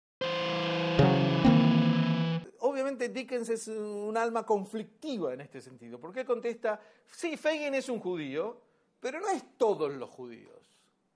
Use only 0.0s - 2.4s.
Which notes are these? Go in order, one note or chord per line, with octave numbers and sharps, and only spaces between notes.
E3 C5
C#3 F#3
D#3 A#3 C4